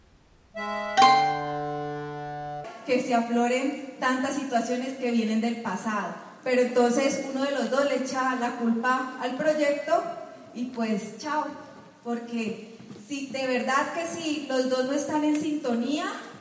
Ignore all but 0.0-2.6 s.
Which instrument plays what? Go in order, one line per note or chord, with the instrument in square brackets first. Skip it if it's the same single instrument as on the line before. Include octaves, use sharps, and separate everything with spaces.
[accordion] G#3 E5
[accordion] D3 [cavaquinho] G5 C6